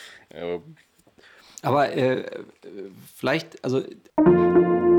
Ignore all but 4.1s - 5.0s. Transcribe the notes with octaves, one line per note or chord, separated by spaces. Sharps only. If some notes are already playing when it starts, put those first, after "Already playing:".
D#4
F2 F3 A#3 F4
F4